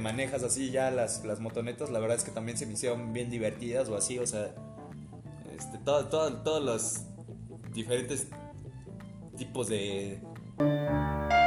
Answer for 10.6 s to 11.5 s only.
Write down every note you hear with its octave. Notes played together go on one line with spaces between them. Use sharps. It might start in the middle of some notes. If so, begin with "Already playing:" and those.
Already playing: D3 D5
D2
F5